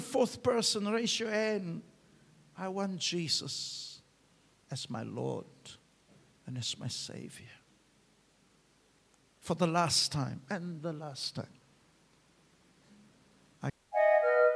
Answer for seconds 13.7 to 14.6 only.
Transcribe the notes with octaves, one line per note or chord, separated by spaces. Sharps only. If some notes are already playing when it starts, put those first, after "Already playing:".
D#5 E5 F#5 G#5
B4 D#5 F6